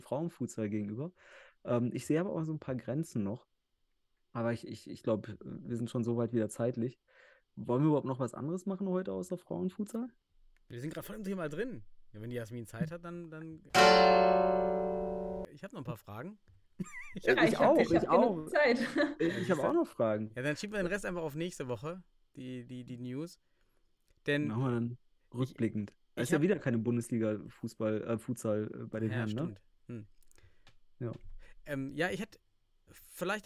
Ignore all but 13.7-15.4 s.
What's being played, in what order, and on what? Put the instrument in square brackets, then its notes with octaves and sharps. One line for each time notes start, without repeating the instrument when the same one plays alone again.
[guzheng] F#3 G3 F4 F#4 A4 D5